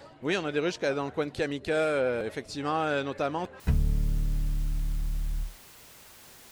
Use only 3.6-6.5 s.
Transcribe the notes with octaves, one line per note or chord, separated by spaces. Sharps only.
D1 D3